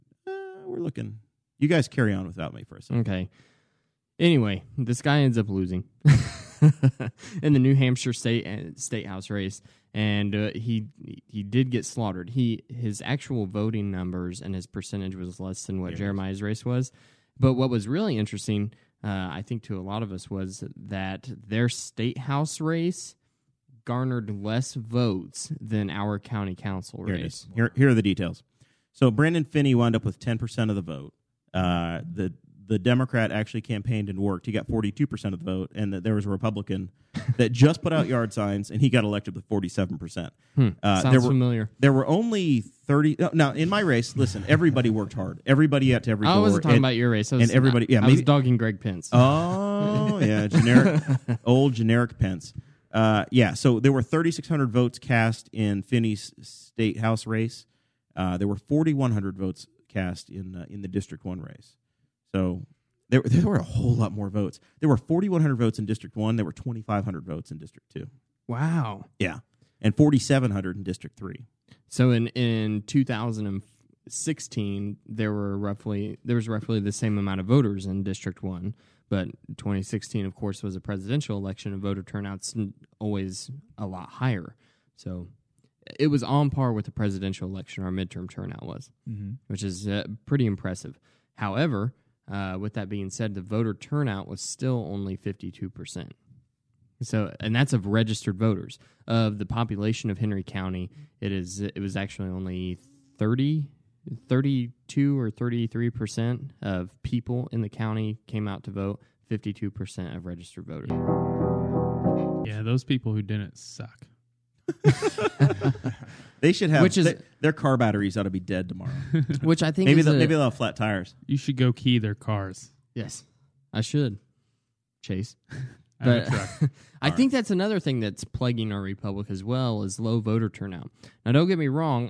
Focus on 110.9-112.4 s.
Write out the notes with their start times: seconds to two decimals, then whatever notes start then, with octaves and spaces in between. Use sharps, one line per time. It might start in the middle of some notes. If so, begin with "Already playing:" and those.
Already playing: E2 B2 G3
111.07 E2 B2 G3
111.40 E2 B2 G3
111.72 E2 B2 G3
112.04 D#3 F#3 C4 D#4